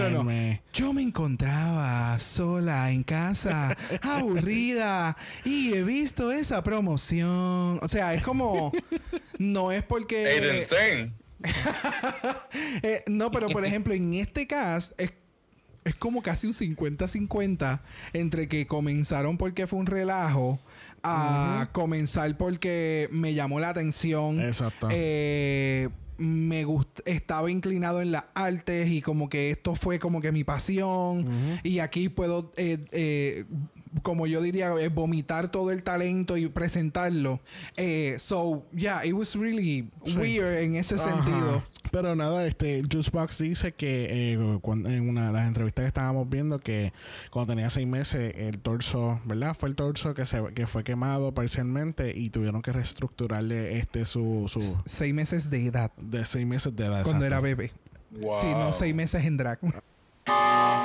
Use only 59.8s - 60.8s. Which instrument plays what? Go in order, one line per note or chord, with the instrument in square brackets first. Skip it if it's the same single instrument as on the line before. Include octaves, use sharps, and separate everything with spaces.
[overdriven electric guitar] B2 C6 [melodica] G#4 D5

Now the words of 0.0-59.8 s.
No, no, no. Yo me encontraba sola en casa, aburrida, y he visto esa promoción. O sea, es como. No es porque. Eh, no, pero por ejemplo, en este cast es, es como casi un 50-50 entre que comenzaron porque fue un relajo a comenzar porque me llamó la atención. Exacto. Eh, me estaba inclinado en las artes y como que esto fue como que mi pasión y aquí puedo eh, eh, como yo diría eh, vomitar todo el talento y presentarlo Eh, so yeah it was really Sí. weird en ese Ajá. sentido Pero nada, este Juicebox dice que eh, cuando- en una de las entrevistas que estábamos viendo que cuando tenía seis meses el torso, ¿verdad? Fue el torso que se que fue quemado parcialmente y tuvieron que reestructurarle este su, su seis meses de edad de seis meses de edad. cuando exacto. era bebé Wow. Sí, no seis meses en drag.